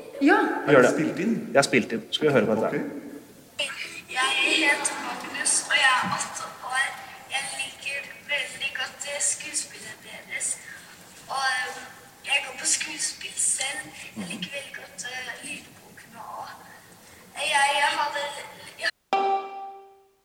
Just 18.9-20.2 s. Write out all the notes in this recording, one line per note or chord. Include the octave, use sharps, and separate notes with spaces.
G4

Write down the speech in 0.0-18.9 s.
Ja, gjør det. Spilt inn. Jeg har spilt inn. Skal vi høre på dette? Ok. Selv. Jeg liker veldig godt uh, lydbokene òg. Jeg, jeg, hadde, jeg